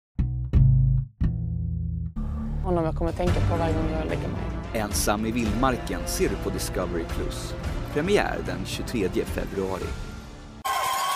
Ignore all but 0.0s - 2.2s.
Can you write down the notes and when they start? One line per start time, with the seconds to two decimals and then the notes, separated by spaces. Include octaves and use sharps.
0.19 B1
0.53 G#1 C3
1.21 A#1 E2